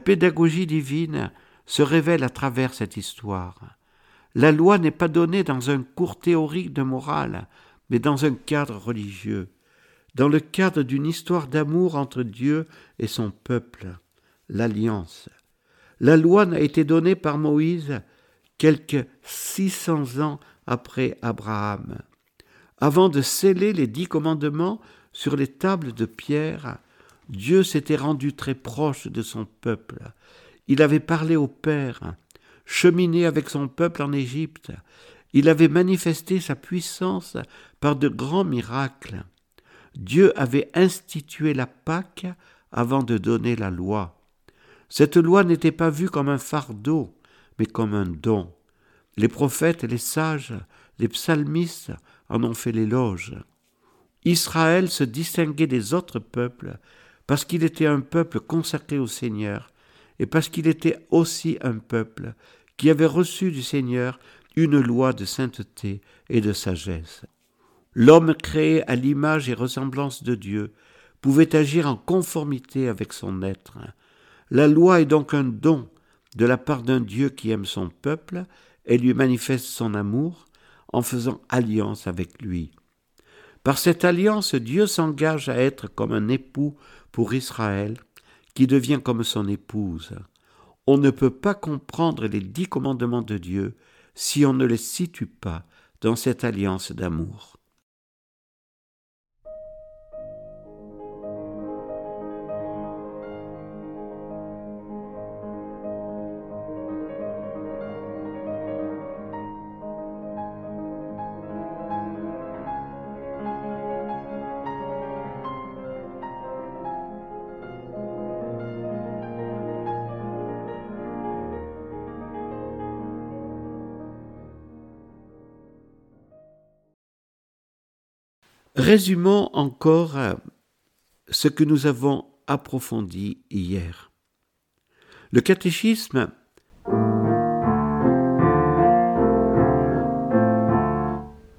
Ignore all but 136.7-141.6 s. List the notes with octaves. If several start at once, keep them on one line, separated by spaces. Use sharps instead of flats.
A2 G3 A#3
D#3 A#3 F4
D2 D3 A3
C3 F3 C4
D#2 D3 F3
F3 A#3 F4
C2 C3 F3 A3
D2 C3 F3
C3 D#3 A#3
A2 A3 C4 F4 C5
D2 D3 F3 A3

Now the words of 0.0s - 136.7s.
pédagogie divine se révèle à travers cette histoire. La loi n'est pas donnée dans un cours théorique de morale, mais dans un cadre religieux, dans le cadre d'une histoire d'amour entre Dieu et son peuple, l'alliance. La loi n'a été donnée par Moïse quelques 600 ans après Abraham. Avant de sceller les dix commandements sur les tables de pierre, Dieu s'était rendu très proche de son peuple. Il avait parlé au Père, cheminé avec son peuple en Égypte. Il avait manifesté sa puissance par de grands miracles. Dieu avait institué la Pâque avant de donner la loi. Cette loi n'était pas vue comme un fardeau, mais comme un don. Les prophètes, les sages, les psalmistes en ont fait l'éloge. Israël se distinguait des autres peuples parce qu'il était un peuple consacré au Seigneur et parce qu'il était aussi un peuple qui avait reçu du Seigneur une loi de sainteté et de sagesse. L'homme créé à l'image et ressemblance de Dieu pouvait agir en conformité avec son être. La loi est donc un don de la part d'un Dieu qui aime son peuple et lui manifeste son amour en faisant alliance avec lui. Par cette alliance, Dieu s'engage à être comme un époux pour Israël, qui devient comme son épouse. On ne peut pas comprendre les dix commandements de Dieu si on ne les situe pas dans cette alliance d'amour. Résumons encore euh, ce que nous avons approfondi hier. Le catéchisme